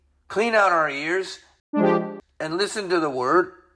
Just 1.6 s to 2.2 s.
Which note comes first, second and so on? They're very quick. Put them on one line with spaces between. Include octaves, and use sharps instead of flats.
D4 G#3 F3 G4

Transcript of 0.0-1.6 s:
clean out our ears